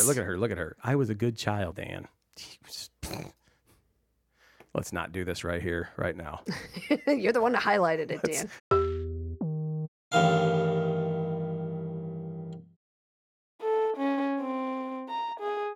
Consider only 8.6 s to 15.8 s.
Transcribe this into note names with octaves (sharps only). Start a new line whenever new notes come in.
E2 G4
D#3
A1 G2 D#3 F5
A4
C#4
C4
A#5
G#4